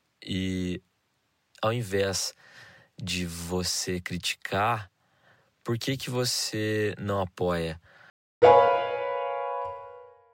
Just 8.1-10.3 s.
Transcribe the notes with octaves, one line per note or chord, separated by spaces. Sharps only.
A#4 B4 C#5 F5 G#5 B5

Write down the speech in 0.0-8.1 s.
E ao invés de você criticar, por que, que você não apoia?